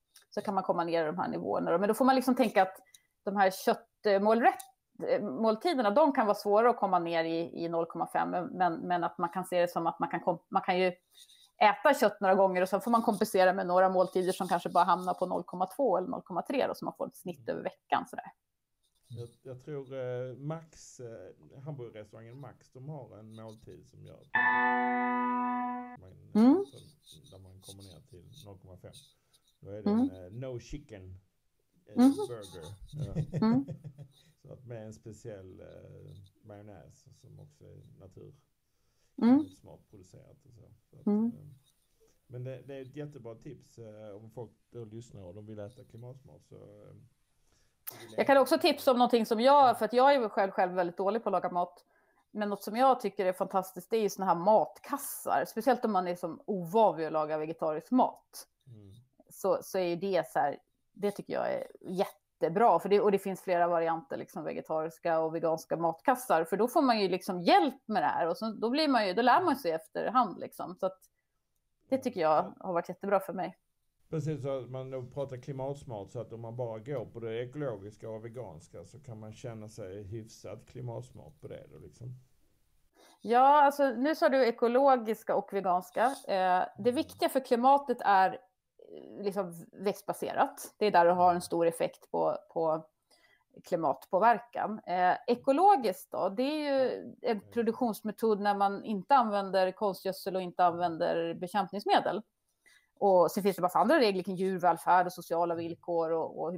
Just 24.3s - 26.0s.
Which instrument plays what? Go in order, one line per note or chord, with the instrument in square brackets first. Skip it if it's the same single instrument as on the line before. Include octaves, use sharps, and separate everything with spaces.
[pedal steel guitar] B3 F#4 A5